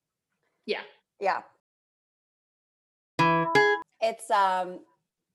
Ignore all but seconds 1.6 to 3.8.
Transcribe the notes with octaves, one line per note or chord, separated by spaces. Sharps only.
E3
G#4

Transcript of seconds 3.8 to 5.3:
It's, um,